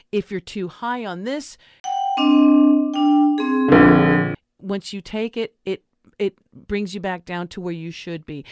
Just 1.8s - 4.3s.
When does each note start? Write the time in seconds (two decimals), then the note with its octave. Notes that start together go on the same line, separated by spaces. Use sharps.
1.84 F#5 G5
2.17 C4 D4 D#5
2.94 D4 G5
3.38 C4 G#4
3.68 A#1 D3